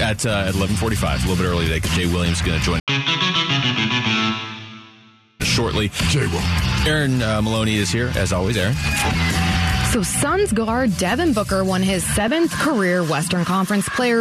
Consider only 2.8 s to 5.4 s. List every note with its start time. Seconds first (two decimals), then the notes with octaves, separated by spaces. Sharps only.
2.89 C#3
3.08 E3
3.22 F#3
3.35 E3
3.50 C#3
3.64 B2
3.78 A2
3.91 B2
4.06 A2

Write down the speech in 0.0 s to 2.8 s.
at uh, at 11:45, a little bit early today because Jay Williams is going to join